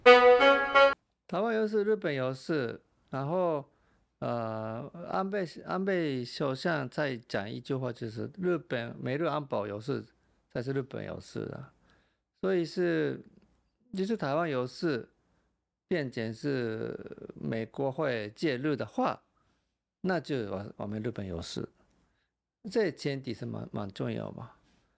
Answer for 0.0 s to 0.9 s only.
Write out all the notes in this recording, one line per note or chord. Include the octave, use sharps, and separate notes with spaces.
B3
C#4
C#4